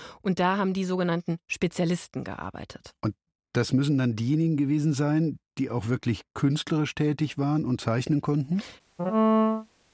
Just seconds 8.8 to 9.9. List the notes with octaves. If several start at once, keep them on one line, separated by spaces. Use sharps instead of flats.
F3
F#3
A3